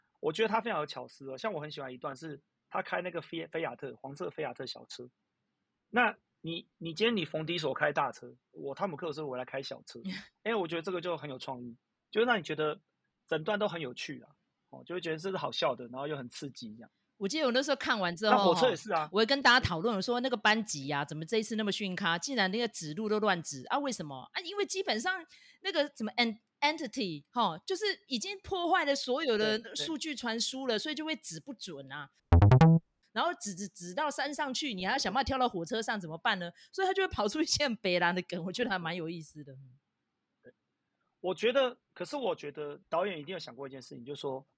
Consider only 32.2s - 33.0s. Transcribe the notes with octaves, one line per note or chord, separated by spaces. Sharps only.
F2
G#2
C3
E3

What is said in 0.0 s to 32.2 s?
我觉得他非常有巧思哦。像我很喜欢一段是他开那个菲菲亚特黄色菲亚特小车，那你你今天你冯迪索开大车，我汤姆克鲁斯我来开小车，哎，我觉得这个就很有创意，就让你觉得整段都很有趣啊，哦，就会觉得这是好笑的，然后又很刺激这样。我记得我那时候看完之后，火车也是啊。我会跟大家讨论我说，那个班级呀、啊，怎么这一次那么逊咖？竟然那个指路都乱指啊？为什么啊？因为基本上那个什么 entity 哈，就是已经破坏了所有的数据传输了，所以就会指不准啊。